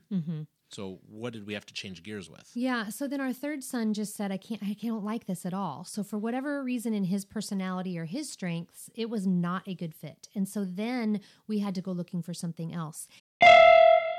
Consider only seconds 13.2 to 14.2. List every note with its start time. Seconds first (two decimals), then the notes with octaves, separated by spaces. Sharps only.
13.42 E5 F5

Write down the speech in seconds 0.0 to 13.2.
Mhm. So what did we have to change gears with? Yeah. So then our third son just said, I can't, I don't like this at all. So for whatever reason in his personality or his strengths, it was not a good fit. And so then we had to go looking for something else.